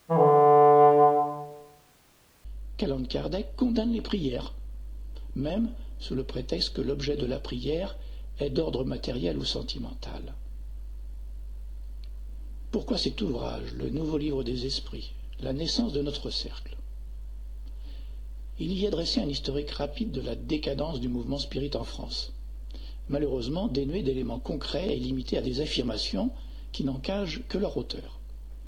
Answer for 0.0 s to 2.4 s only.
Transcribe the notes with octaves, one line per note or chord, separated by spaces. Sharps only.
E3
D3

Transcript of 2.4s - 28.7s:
qu'Alan Kardec condamne les prières, même sous le prétexte que l'objet de la prière est d'ordre matériel ou sentimental. Pourquoi cet ouvrage, le nouveau livre des esprits, la naissance de notre cercle? Il y est dressé un historique rapide de la décadence du mouvement spirit en France, malheureusement dénué d'éléments concrets et limité à des affirmations qui n'encagent que leur auteur.